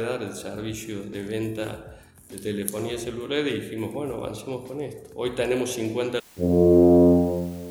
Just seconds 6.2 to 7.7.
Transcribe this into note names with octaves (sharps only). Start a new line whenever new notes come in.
F2